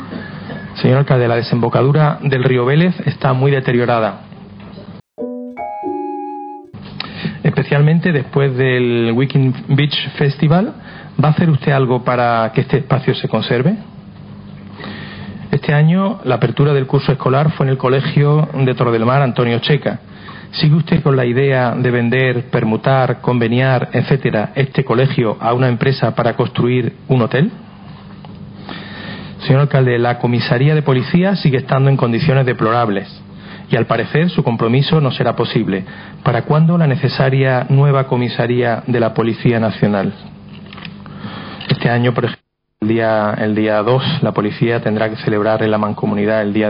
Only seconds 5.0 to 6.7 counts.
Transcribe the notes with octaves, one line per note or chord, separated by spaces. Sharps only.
B3 B4 D5
D#5 F5 G#5 C#7
D4 F4 F#4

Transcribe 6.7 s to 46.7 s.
especialmente después del Weekend Beach Festival. ¿Va a hacer usted algo para que este espacio se conserve? Este año la apertura del curso escolar fue en el Colegio de Torre del Mar Antonio Checa. ¿Sigue usted con la idea de vender, permutar, conveniar, etcétera, este colegio a una empresa para construir un hotel? Señor alcalde, la comisaría de policía sigue estando en condiciones deplorables y al parecer su compromiso no será posible. ¿Para cuándo la necesaria nueva comisaría de la Policía Nacional? Este año, por ejemplo, el día, el día 2, la policía tendrá que celebrar en la mancomunidad el Día